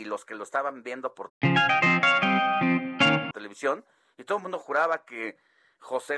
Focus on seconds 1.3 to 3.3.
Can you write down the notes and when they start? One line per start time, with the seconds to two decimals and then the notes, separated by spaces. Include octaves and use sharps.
1.43 C#3 F3
1.56 F5 G#5
1.69 D#5 G5
1.82 F3 C4 C5 D#5
2.03 C#5 F5
2.22 G3 C4 D#5 G5
2.61 F3 C4
3.00 D#3 A#3 C#4 C#5 F5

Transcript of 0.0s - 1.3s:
los que lo estaban viendo por